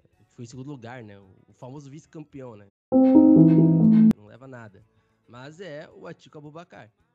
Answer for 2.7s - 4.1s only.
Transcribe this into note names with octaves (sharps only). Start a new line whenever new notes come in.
C4
D#4
E3
E3
A3